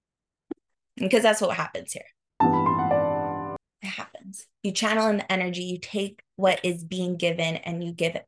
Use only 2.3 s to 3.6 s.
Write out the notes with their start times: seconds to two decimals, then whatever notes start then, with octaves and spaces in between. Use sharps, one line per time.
2.40 G2 E3 B3 A5
2.53 B5
2.66 C6
2.79 F#5
2.91 D5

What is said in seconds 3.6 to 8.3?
it happens. You channel in the energy, you take what is being given and you give it